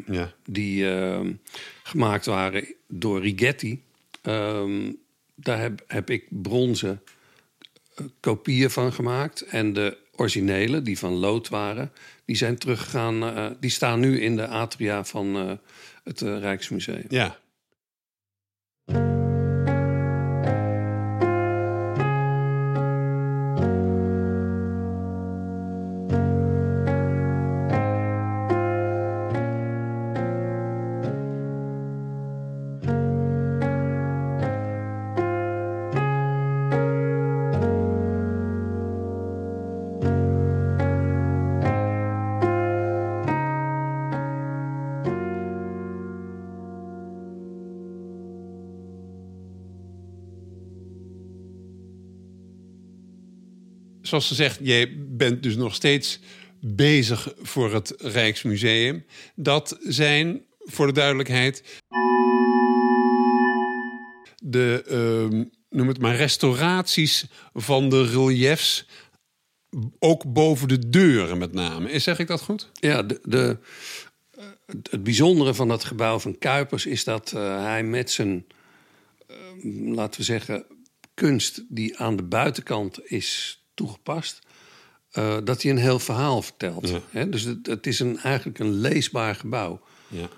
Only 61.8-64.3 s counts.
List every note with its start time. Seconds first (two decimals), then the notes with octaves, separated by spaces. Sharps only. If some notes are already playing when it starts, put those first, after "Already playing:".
61.94 A#3 B3 F#4 G#5 B5 A6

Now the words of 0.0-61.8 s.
Ja. Die ehm, gemaakt waren door Rigetti. Ehm, daar heb, heb ik bronzen eh, kopieën van gemaakt. En de originele, die van lood waren, die zijn teruggegaan. eh, die staan nu in de atria van het Rijksmuseum. Ja. Zoals gezegd, jij bent dus nog steeds bezig voor het Rijksmuseum. Dat zijn, voor de duidelijkheid,